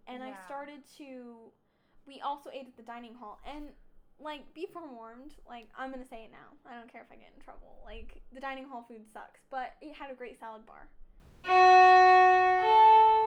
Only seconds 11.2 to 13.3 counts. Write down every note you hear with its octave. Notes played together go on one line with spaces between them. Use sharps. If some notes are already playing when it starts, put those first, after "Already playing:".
F#4
A4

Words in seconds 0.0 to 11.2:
And I started to, we also ate at the dining hall. And, like, be forewarned, like, I'm going to say it now. I don't care if I get in trouble. Like, the dining hall food sucks, but it had a great salad bar.